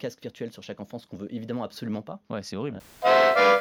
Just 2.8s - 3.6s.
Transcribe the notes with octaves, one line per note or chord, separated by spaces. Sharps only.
C5 E5 F#5
B4 D5 F5